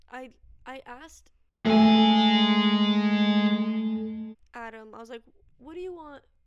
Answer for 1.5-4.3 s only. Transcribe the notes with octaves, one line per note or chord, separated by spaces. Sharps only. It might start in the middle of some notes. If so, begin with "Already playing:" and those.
G#3 A3 A4 G#5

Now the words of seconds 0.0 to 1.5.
I I asked